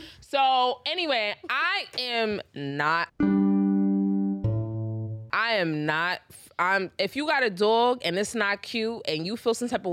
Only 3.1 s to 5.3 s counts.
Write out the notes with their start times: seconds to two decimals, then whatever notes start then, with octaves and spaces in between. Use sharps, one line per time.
3.20 G3 D4
4.44 A2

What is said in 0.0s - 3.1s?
So anyway, I am not.